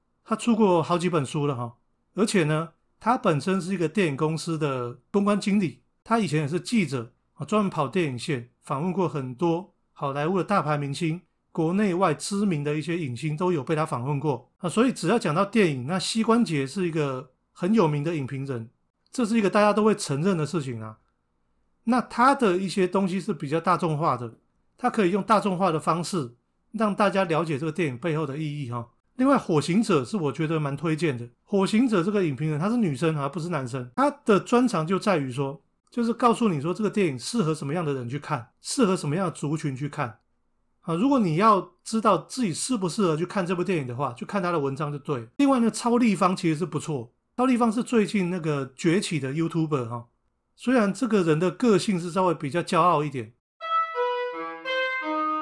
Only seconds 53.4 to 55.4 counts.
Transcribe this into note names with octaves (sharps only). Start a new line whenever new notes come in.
E5
B4
E3
C5
D#4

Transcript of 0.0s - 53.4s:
他出过好几本书了哈。而且呢，他本身是一个电影公司的公关经理，他以前也是记者啊，专门跑电影线，访问过很多好莱坞的大牌明星。国内外知名的一些影星都有被他访问过啊，所以只要讲到电影，那膝关节是一个很有名的影评人，这是一个大家都会承认的事情啊。那他的一些东西是比较大众化的，他可以用大众化的方式让大家了解这个电影背后的意义哈。另外，《火行者》是我觉得蛮推荐的，《火行者》这个影评人她是女生而不是男生，她的专长就在于说，就是告诉你说这个电影适合什么样的人去看，适合什么样的族群去看。啊，如果你要知道自己适不适合去看这部电影的话，去看他的文章就对。另外呢，超立方其实是不错，超立方是最近那个崛起的 YouTuber 哈。虽然这个人的个性是稍微比较骄傲一点，